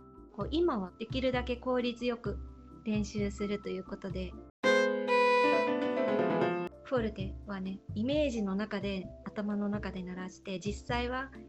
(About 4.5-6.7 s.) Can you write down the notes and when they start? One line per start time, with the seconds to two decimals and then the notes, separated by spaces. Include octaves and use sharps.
4.64 G#3 B3 C5
5.08 B4
5.44 D4
5.52 A3 C4
5.67 B3 D4
5.81 B3 D4
5.96 A3 C4
6.08 G#3 B3
6.19 F3 A3
6.30 E3 G#3
6.41 F3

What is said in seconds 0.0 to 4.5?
こう今はできるだけ効率よく練習するということで